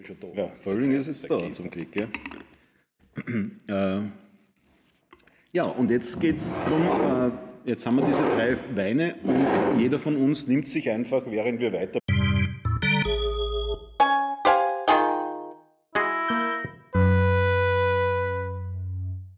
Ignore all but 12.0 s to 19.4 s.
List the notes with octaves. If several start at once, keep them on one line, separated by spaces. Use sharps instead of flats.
F2 G#2 C3 G3
E2 A2
D3 G3 A#5
A1 G#4
C#4 G#5
G4 C5 F5 G#5
D#3 F4 G#4 G5
G#3 E4 F#4 G#4 A#6
A#3 G6
F#2 B4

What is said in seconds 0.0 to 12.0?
ist schon da. Ja, Frühling ist jetzt da zum Glück. Ja, äh, ja und jetzt geht es darum, äh, jetzt haben wir diese drei Weine und jeder von uns nimmt sich einfach, während wir weiter